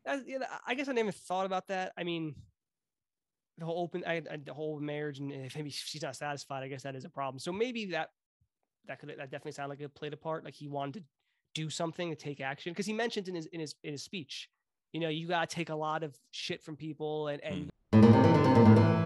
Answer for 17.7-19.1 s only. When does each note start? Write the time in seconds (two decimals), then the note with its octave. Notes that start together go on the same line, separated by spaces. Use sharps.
17.93 A2
18.03 A#2
18.13 C3
18.24 E3
18.34 D3
18.44 C3
18.55 A#2
18.65 A2
18.76 E3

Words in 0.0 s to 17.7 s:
that's, yeah, I guess I never thought about that. I mean, the whole open I, I- the whole marriage and if maybe she's not satisfied, I guess that is a problem. So maybe that that could that definitely sound like it played a part. Like he wanted to do something to take action because he mentioned in his in his in his speech, you know, you gotta take a lot of shit from people and and you Mhm.